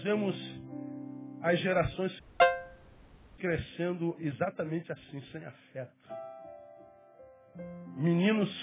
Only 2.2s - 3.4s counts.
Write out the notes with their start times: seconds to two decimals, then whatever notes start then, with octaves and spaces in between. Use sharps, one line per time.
2.40 C5 F5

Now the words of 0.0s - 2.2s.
vemos as gerações